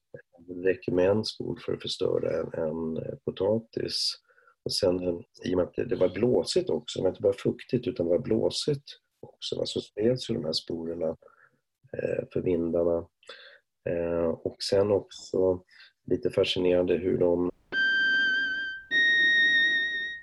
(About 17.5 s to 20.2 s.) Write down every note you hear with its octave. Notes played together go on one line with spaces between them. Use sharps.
G6
A#6